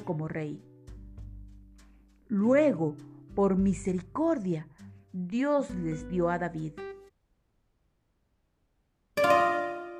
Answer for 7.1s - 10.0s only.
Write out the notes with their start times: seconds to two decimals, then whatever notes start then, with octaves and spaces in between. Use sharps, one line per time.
9.17 D5
9.24 F4
9.30 D#5